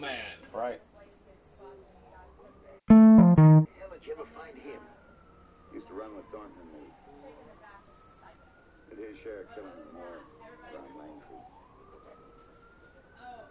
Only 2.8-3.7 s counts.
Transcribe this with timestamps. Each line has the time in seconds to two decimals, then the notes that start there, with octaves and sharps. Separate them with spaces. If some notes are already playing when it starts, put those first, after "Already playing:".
2.90 A3
3.18 F3
3.38 D#3